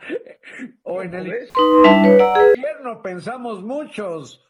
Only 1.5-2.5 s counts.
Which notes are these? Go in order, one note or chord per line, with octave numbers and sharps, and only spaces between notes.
D#4 B4 C6
G3 D4 E4 E5 A5
B4 C#5
D5 F#5 A#5 E6
G#4 B4